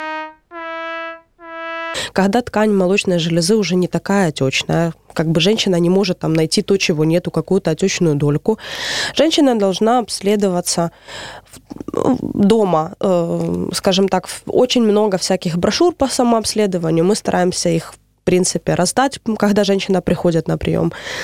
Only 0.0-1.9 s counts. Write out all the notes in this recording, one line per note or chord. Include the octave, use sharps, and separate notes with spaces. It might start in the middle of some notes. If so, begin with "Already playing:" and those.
Already playing: D#4
E4
E4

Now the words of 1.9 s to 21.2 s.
когда ткань молочной железы уже не такая отечная, как бы женщина не может там найти то, чего нету, какую-то отечную дольку. Женщина должна обследоваться дома, э, скажем так, очень много всяких брошюр по самообследованию. Мы стараемся их принципе, раздать, когда женщина приходит на прием.